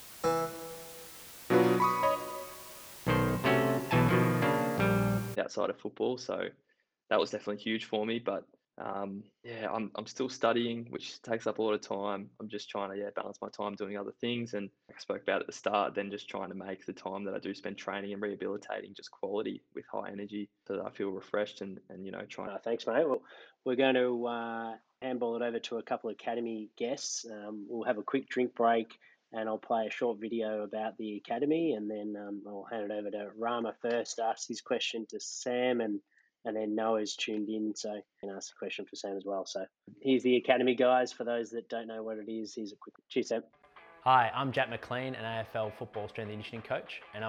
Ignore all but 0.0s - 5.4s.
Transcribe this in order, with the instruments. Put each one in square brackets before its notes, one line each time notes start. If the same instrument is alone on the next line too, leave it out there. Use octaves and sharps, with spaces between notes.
[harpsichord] E3
[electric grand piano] B2 F#3 D4 F4 F#4 B4
B5 C#6 D#6
C#5 D#5 B5
[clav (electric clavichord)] B1 D#3 C5
C3 A3 C#4 F#4
B1 B2 E3 G#5 A5
B2 D#3 F3
C#3 A#3 D4
A#1 G3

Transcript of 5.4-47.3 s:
outside of football. So that was definitely huge for me but um, yeah, I'm, I'm still studying, which takes up a lot of time. I'm just trying to yeah balance my time doing other things, and I spoke about at the start, then just trying to make the time that I do spend training and rehabilitating just quality with high energy, so that I feel refreshed and and you know trying. Uh, thanks, mate. Well, we're going to uh, handball it over to a couple of academy guests. Um, we'll have a quick drink break. And I'll play a short video about the academy, and then um, I'll hand it over to Rama first. Ask his question to Sam, and and then Noah's tuned in, so I can ask a question for Sam as well. So here's the Academy guys. For those that don't know what it is, here's a quick cheers, Sam. Hi, I'm Jack McLean, an AFL football strength and conditioning coach, and I